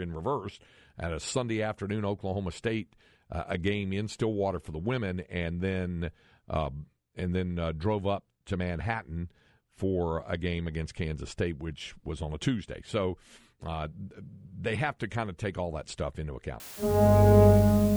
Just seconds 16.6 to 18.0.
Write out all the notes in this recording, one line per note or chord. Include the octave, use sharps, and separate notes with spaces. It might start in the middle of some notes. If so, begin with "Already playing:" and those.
G1 G#3